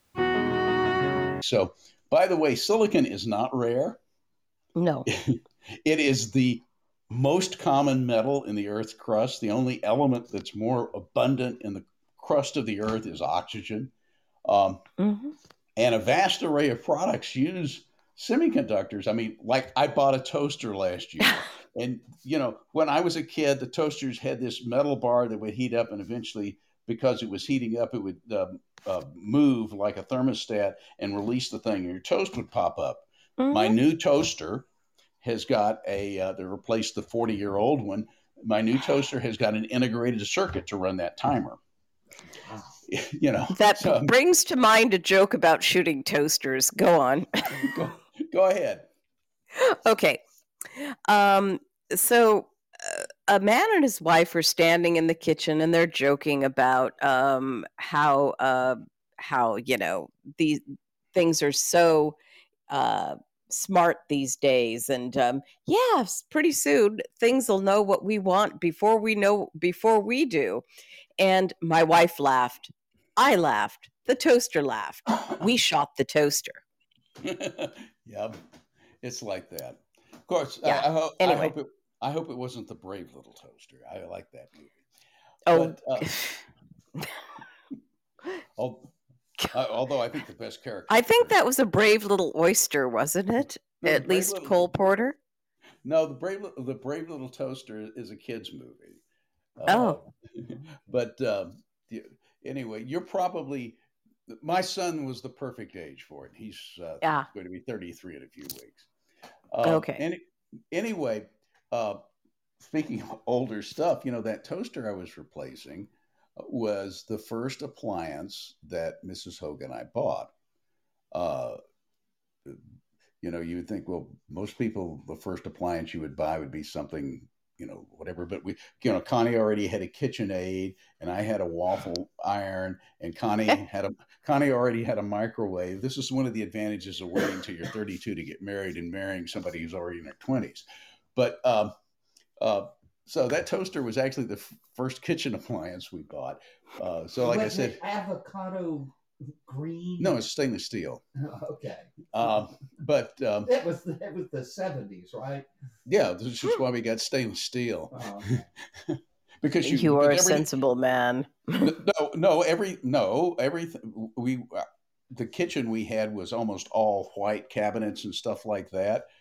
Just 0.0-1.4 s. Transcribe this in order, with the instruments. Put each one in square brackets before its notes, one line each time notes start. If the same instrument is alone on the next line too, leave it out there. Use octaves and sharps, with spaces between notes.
[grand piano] E2 [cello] F#4
[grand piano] B2 G#3 D#4
[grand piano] E2 [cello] F#4
[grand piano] B2 G#3 D#4
F#2
C#3 G#3 C#4
F#2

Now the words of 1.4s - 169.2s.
So, by the way, silicon is not rare. No. It is the most common metal in the Earth's crust. The only element that's more abundant in the crust of the Earth is oxygen. Um, hmm and a vast array of products use semiconductors. I mean, like I bought a toaster last year, and you know, when I was a kid, the toasters had this metal bar that would heat up, and eventually, because it was heating up, it would um, uh, move like a thermostat and release the thing, and your toast would pop up. My new toaster has got a uh, to replace the 40 year old one. My new toaster has got an integrated circuit to run that timer. you know, That so- brings to mind a joke about shooting toasters. Go on. go, go ahead. okay. Um, so uh, a man and his wife are standing in the kitchen and they're joking about um, how uh, how you know these things are so uh, smart these days, and um, yes, pretty soon things will know what we want before we know before we do. And my wife laughed. I laughed. The toaster laughed. We shot the toaster. yep, it's like that. Of course, Yeah. I, I, hope, Anyway. I hope it. I hope it wasn't the brave little toaster. I like that movie. Oh, But, uh, al- uh, although I think the best character. I think that was a brave little oyster, wasn't it? No, At least Little- Cole Porter. No, the brave the brave little toaster is a kids movie. Oh. Uh, but um, anyway, you're probably my son was the perfect age for it. He's uh, Yeah. going to be 33 in a few weeks. Um, Okay. Any, anyway, uh, speaking of older stuff, you know that toaster I was replacing was the first appliance that Mrs. Hogan and I bought. Uh, you know, you would think, well, most people, the first appliance you would buy would be something, you know, whatever. But we, you know, Connie already had a KitchenAid, and I had a waffle iron, and Connie had a Connie already had a microwave. This is one of the advantages of waiting till you're 32 to get married and marrying somebody who's already in their 20s. But um, uh, so that toaster was actually the f- first kitchen appliance we bought. Uh, so, like I said, it avocado green. no, it's stainless steel. okay. Um, but um, That was the, that was the seventies, right? yeah, this is why we got stainless steel Oh, okay. because you, You are a sensible man. no, no, every no, everything we uh, the kitchen we had was almost all white cabinets and stuff like that,